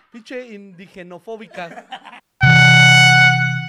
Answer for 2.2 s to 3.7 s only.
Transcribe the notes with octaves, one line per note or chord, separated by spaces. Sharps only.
C3 E3 F#5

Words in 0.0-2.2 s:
Pinche indigenofóbica.